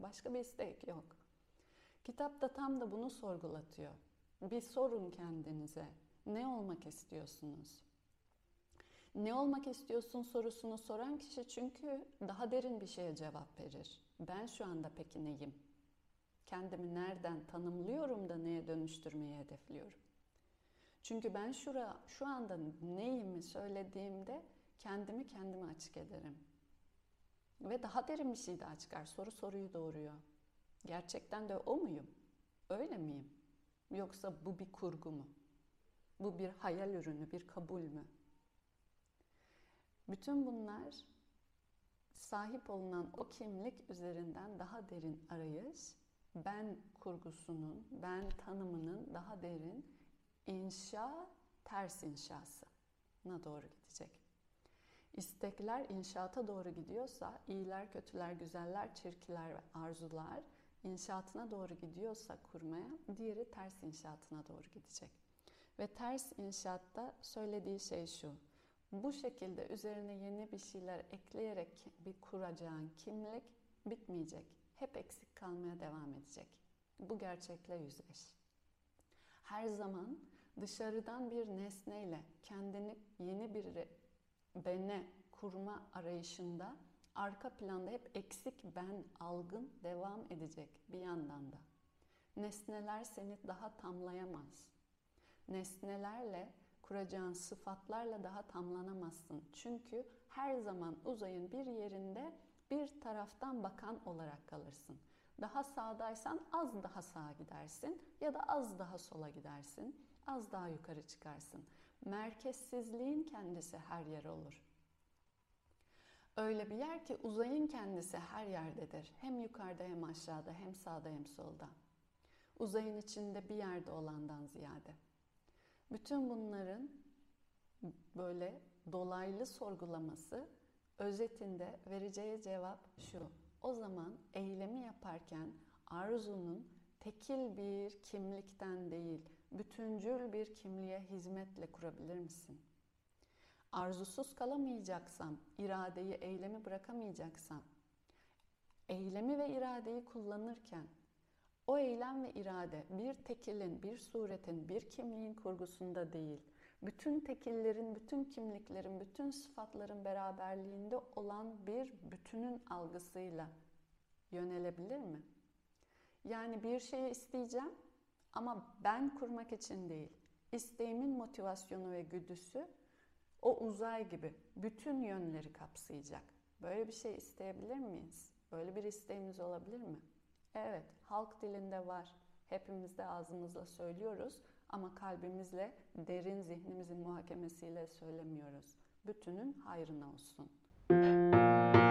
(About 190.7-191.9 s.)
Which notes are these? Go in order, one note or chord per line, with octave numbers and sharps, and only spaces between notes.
F3
A#2
A#2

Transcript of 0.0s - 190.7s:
Başka bir istek yok. Kitap da tam da bunu sorgulatıyor. Bir sorun kendinize. Ne olmak istiyorsunuz? Ne olmak istiyorsun sorusunu soran kişi çünkü daha derin bir şeye cevap verir. Ben şu anda peki neyim? Kendimi nereden tanımlıyorum da neye dönüştürmeyi hedefliyorum? Çünkü ben şura, şu anda neyimi söylediğimde kendimi kendime açık ederim. Ve daha derin bir şey daha çıkar. Soru soruyu doğuruyor. Gerçekten de o muyum? Öyle miyim? Yoksa bu bir kurgu mu? Bu bir hayal ürünü, bir kabul mü? Bütün bunlar sahip olunan o kimlik üzerinden daha derin arayış, ben kurgusunun, ben tanımının daha derin inşa, ters inşasına doğru gidecek. İstekler inşaata doğru gidiyorsa, iyiler, kötüler, güzeller, çirkiler ve arzular inşaatına doğru gidiyorsa kurmaya, diğeri ters inşaatına doğru gidecek. Ve ters inşaatta söylediği şey şu. Bu şekilde üzerine yeni bir şeyler ekleyerek bir kuracağın kimlik bitmeyecek. Hep eksik kalmaya devam edecek. Bu gerçekle yüzleş. Her zaman dışarıdan bir nesneyle kendini yeni bir bene kurma arayışında arka planda hep eksik ben algın devam edecek bir yandan da. Nesneler seni daha tamlayamaz. Nesnelerle kuracağın sıfatlarla daha tamlanamazsın. Çünkü her zaman uzayın bir yerinde bir taraftan bakan olarak kalırsın. Daha sağdaysan az daha sağa gidersin ya da az daha sola gidersin. az daha yukarı çıkarsın. Merkezsizliğin kendisi her yer olur. Öyle bir yer ki uzayın kendisi her yerdedir. Hem yukarıda hem aşağıda hem sağda hem solda. Uzayın içinde bir yerde olandan ziyade. Bütün bunların böyle dolaylı sorgulaması özetinde vereceği cevap şu. O zaman eylemi yaparken arzunun tekil bir kimlikten değil, bütüncül bir kimliğe hizmetle kurabilir misin? Arzusuz kalamayacaksam, iradeyi, eylemi bırakamayacaksam, eylemi ve iradeyi kullanırken o eylem ve irade bir tekilin, bir suretin, bir kimliğin kurgusunda değil, bütün tekillerin, bütün kimliklerin, bütün sıfatların beraberliğinde olan bir bütünün algısıyla yönelebilir mi? Yani bir şeyi isteyeceğim ama ben kurmak için değil. İsteğimin motivasyonu ve güdüsü o uzay gibi bütün yönleri kapsayacak. Böyle bir şey isteyebilir miyiz? Böyle bir isteğimiz olabilir mi? Evet, halk dilinde var. Hepimiz de ağzımızla söylüyoruz ama kalbimizle, derin zihnimizin muhakemesiyle söylemiyoruz. Bütünün hayrına olsun,